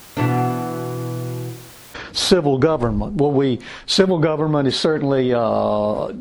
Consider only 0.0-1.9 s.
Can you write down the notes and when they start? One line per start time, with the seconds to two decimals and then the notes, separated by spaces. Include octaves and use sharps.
0.17 B2 E3 D4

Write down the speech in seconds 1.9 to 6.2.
civil government? Well, we civil government is certainly uh,